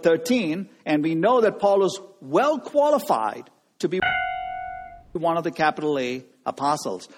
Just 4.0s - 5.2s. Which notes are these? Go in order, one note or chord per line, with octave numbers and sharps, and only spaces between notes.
F5 F#5